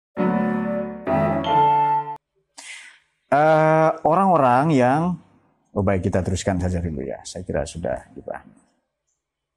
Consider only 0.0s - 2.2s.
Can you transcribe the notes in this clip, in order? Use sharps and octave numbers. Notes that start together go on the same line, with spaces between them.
D2 F#3 B3 D5
G#1 F2 E5
E3 C#4
D3 F5 A5 G7